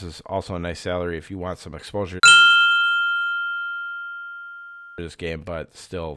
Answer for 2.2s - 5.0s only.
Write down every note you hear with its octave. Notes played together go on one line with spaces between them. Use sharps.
F6 E7 G7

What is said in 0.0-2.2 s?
is also a nice salary if you want some exposure